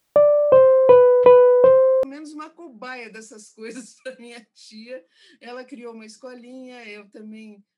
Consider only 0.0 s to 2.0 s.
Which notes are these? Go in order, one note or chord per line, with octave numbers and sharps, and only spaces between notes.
D5
C5
B4
B4
C5